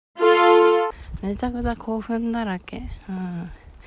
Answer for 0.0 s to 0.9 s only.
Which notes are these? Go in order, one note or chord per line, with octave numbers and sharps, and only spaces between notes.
F4 A4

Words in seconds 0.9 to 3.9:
うめちゃくちゃ興奮だらけ。うん。